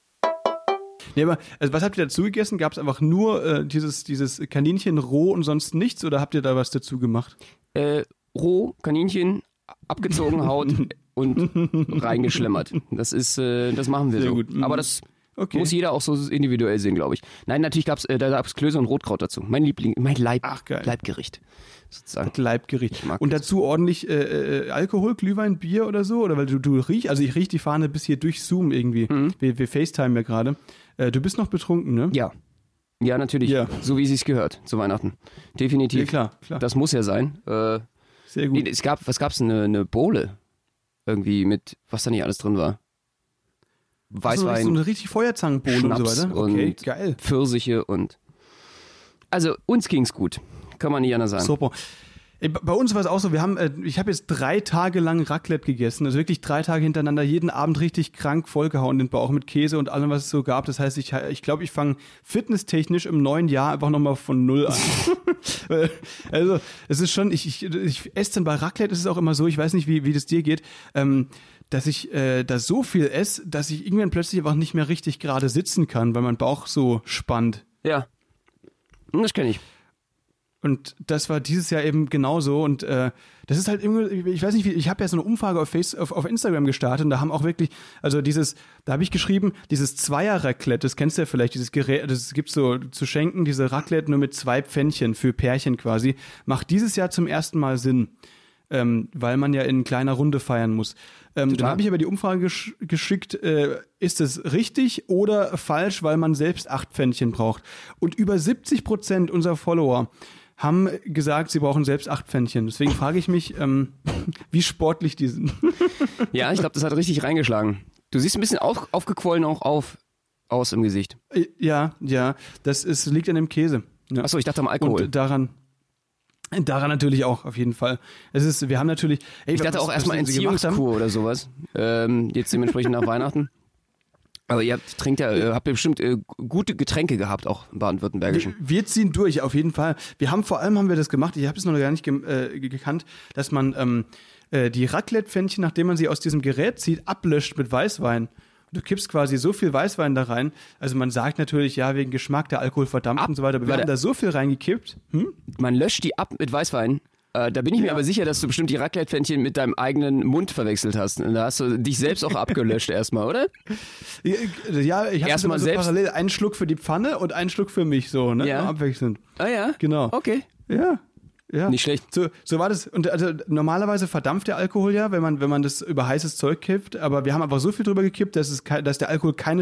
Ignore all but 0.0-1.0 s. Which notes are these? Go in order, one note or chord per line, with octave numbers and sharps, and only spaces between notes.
E4
E4
G4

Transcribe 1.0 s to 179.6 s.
Nee, aber also was habt ihr dazu gegessen? Gab es einfach nur äh, dieses, dieses Kaninchen roh und sonst nichts oder habt ihr da was dazu gemacht? Äh, roh, Kaninchen, abgezogen Haut und reingeschlemmert. Das ist, äh, das machen wir Sehr so. gut. Mhm. Aber das Okay. muss jeder auch so individuell sehen, glaube ich. Nein, natürlich gab's, äh, da Klöße und Rotkraut dazu. Mein Liebling, mein Leib, Ach. Leibgericht. Sozusagen. Leibgericht. Und dazu ordentlich äh, äh, Alkohol, Glühwein, Bier oder so? Oder weil du, du riechst, also ich riech die Fahne bis hier durch Zoom irgendwie. Wir, wir FaceTime ja gerade. Äh, du bist noch betrunken, ne? Ja. Ja, natürlich. Ja. So wie sich's gehört zu Weihnachten. Definitiv. Ja, klar, klar. Das muss ja sein. Äh, Sehr gut. nee, es gab, was gab's? Eine, eine Bowle. Irgendwie mit, was da nicht alles drin war. Weißwein, so eine richtig Feuerzangenbowle und so weiter. Okay, geil. Pfirsiche und. Also, uns ging's gut. Kann man nicht anders sagen. Super. B- Bei uns war es auch so, wir haben, äh, ich habe jetzt drei Tage lang Raclette gegessen, also wirklich drei Tage hintereinander, jeden Abend richtig krank vollgehauen den Bauch mit Käse und allem, was es so gab. Das heißt, ich, ich glaube, ich fange fitnesstechnisch im neuen Jahr einfach nochmal von null an. Also, es ist schon, ich, ich, ich esse dann bei Raclette, ist es auch immer so, ich weiß nicht, wie, wie das dir geht, ähm, dass ich äh, da so viel esse, dass ich irgendwann plötzlich einfach nicht mehr richtig gerade sitzen kann, weil mein Bauch so spannt. Ja. Das kenne ich. Und das war dieses Jahr eben genauso. Und äh, das ist halt irgendwie, ich weiß nicht, wie, ich habe ja so eine Umfrage auf, Face, auf, auf Instagram gestartet und da haben auch wirklich, also dieses, da habe ich geschrieben, dieses Zweier-Raclette, das kennst du ja vielleicht, dieses Gerät, das gibt so zu schenken, diese Raclette nur mit zwei Pfännchen für Pärchen quasi, macht dieses Jahr zum ersten Mal Sinn. Ähm, weil man ja in kleiner Runde feiern muss. Ähm, dann Total. habe ich aber die Umfrage gesch geschickt, äh, ist es richtig oder falsch, weil man selbst acht Pfännchen braucht. Und über 70 Prozent unserer Follower haben gesagt, sie brauchen selbst acht Pfännchen. Deswegen frage ich mich, ähm, wie sportlich die sind. Ja, ich glaube, das hat richtig reingeschlagen. Du siehst ein bisschen auf, aufgequollen auch auf, aus im Gesicht. Äh, ja, ja, das ist, liegt an dem Käse. Ja. Achso, ich dachte am Alkohol. Und daran, daran natürlich auch, auf jeden Fall. Es ist, wir haben natürlich, ey, ich dachte was- auch erstmal Entziehungskur oder sowas. Ähm, jetzt dementsprechend nach Weihnachten. Aber ihr habt, trinkt ja, äh, habt ihr bestimmt äh, gute Getränke gehabt, auch im Baden-Württembergischen. Wir ziehen durch, auf jeden Fall. Wir haben vor allem haben wir das gemacht, ich habe es noch gar nicht äh, ge- gekannt, dass man ähm, äh, die Raclette-Pfännchen, nachdem man sie aus diesem Gerät zieht, ablöscht mit Weißwein. Du kippst quasi so viel Weißwein da rein. Also man sagt natürlich, ja, wegen Geschmack, der Alkohol verdammt Ab- und so weiter, aber wir haben da so viel reingekippt. Hm? Man löscht die ab mit Weißwein. Äh, da bin ich mir aber sicher, dass du bestimmt die Raclette-Pfännchen mit deinem eigenen Mund verwechselt hast. Da hast du dich selbst auch abgelöscht erstmal, oder? Ja, ich habe Erstmal so selbst- parallel einen Schluck für die Pfanne und einen Schluck für mich, so, ne? Ja. Abwechselnd. Ah ja? Genau. Okay. Ja. Ja. Nicht schlecht. So, so war das. Und also normalerweise verdampft der Alkohol ja, wenn man, wenn man das über heißes Zeug kippt, aber wir haben einfach so viel drüber gekippt, dass, es, dass der Alkohol keine